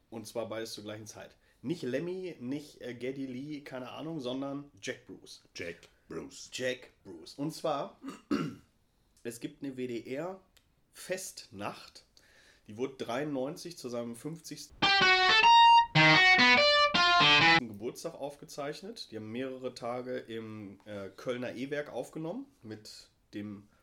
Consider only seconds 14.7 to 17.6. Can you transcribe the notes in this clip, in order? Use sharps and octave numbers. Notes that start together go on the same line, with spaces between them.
G4
F#4
A4
A#5
D#3
F#4
B3
D5
F4
D3
E3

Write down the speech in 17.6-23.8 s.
Geburtstag aufgezeichnet. Die haben mehrere Tage im äh, Kölner E-Werk aufgenommen. Mit dem